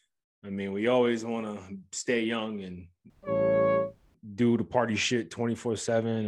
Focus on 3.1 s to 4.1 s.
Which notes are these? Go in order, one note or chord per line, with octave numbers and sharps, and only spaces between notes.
A1 G3 A4 C#5